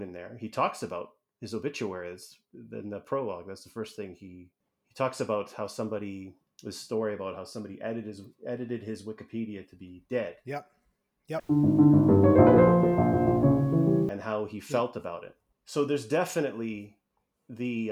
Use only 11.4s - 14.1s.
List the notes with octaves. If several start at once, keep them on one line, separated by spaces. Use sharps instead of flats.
D3
G#1
D3
G#1
G2
G#2 C#5
A#1 C5
B4
F3 C5
F3
F3
A#1
A#1
A#1
C#3 C#5
C#3
E3
G3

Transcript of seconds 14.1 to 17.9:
And how he felt yep. about it. So there's definitely the